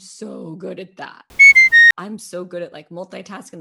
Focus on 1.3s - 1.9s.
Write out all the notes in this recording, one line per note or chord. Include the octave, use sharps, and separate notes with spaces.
C#7
C7
A#6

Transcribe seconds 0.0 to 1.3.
so good at that.